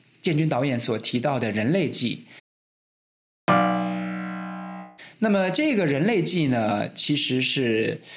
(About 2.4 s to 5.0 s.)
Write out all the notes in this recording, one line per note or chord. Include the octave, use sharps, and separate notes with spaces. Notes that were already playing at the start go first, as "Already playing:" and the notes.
B1 D5 F5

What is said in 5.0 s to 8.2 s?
那么这个人类记呢，其实是，